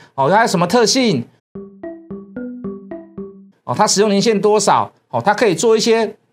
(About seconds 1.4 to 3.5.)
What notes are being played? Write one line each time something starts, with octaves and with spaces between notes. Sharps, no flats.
G3
E4
G3
B3
G3
E4
G3